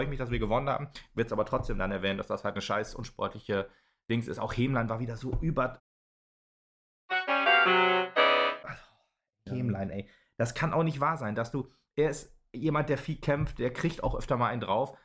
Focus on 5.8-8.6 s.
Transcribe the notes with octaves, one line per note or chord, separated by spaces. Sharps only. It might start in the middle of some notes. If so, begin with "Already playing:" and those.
F#4
G3 C#4
F2 B2 F#4 G4 F5
C3 F#3
C#3 E3 B3 D#4 D5 D#5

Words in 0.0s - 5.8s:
ich mich, dass wir gewonnen haben. Wird es aber trotzdem dann erwähnen, dass das halt eine scheiß unsportliche Dings ist. Auch Hemlein war wieder so über.